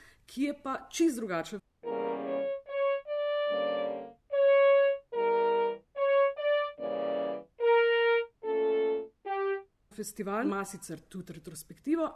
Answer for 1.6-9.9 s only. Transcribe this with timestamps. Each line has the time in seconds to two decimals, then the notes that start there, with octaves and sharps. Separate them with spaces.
1.84 E2 C#3 G3 A#3 C#4 A#4
2.26 C#5
2.67 C#5
3.08 D5
3.49 G2 D3 G3 A#3 C#4
4.32 C#5
5.13 E2 E3 G3 A#4
5.96 C#5
6.37 D5
6.79 C#3 E3 G3 A#3 C#4 D5
7.61 A#4
8.43 A#2 A3 C#4 A4
9.26 G4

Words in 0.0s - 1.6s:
ki je pa čist drugačen